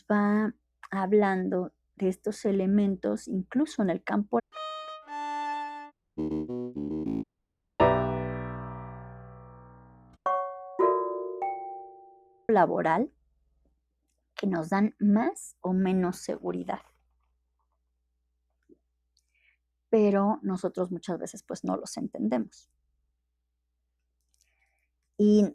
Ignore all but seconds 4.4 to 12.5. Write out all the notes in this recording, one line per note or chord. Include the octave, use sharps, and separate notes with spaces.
D#5
D4 A5
D#2
D#2
B2
D2
D#2
A1
B1 G4 B4 D5 E5 A#5
C#5 F#5 C#6
F4 F#4 A4 A#4 D5 E5
G5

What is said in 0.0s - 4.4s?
va hablando de estos elementos, incluso en el campo